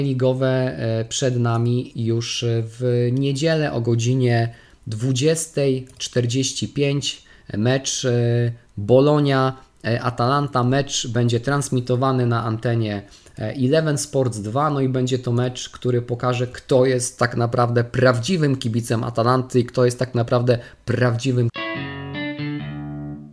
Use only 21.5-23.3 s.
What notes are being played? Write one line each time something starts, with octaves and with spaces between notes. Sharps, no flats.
E4 C#5
F#2 C#3
D4
D3
D2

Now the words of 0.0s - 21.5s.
ligowe e, przed nami już w niedzielę o godzinie 20.45 mecz e, Bolonia Atalanta. Mecz będzie transmitowany na antenie Eleven Sports 2, no i będzie to mecz, który pokaże, kto jest tak naprawdę prawdziwym kibicem Atalanty i kto jest tak naprawdę prawdziwym